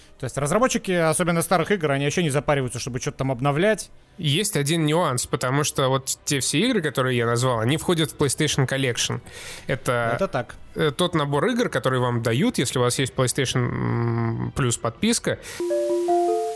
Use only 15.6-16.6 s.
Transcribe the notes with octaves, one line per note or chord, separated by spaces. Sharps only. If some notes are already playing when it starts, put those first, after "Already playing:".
Already playing: F4
D5
F4
F4 F5
A4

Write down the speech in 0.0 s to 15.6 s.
То есть разработчики, особенно старых игр, они вообще не запариваются, чтобы что-то там обновлять. Есть один нюанс, потому что вот те все игры, которые я назвал, они входят в PlayStation Collection. Это, Это так. Э, тот набор игр, которые вам дают, если у вас есть PlayStation Plus подписка,